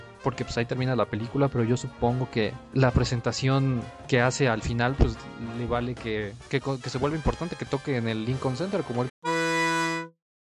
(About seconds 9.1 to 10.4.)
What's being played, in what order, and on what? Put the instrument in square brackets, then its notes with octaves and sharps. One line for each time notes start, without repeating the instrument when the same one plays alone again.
[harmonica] E3 B4